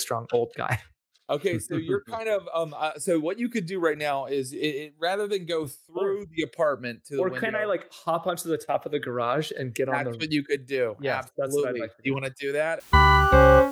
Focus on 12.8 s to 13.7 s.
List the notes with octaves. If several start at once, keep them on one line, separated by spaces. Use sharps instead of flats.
D2 G4 B5 F#6
C#2 C#4 C5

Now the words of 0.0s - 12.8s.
strong old guy. Okay, so you're kind of um. Uh, so what you could do right now is, it, it, rather than go through the apartment to the Or window, can I like hop onto the top of the garage and get on That's the? what you could do. Yeah, that's what I'd absolutely. like to you want to do that?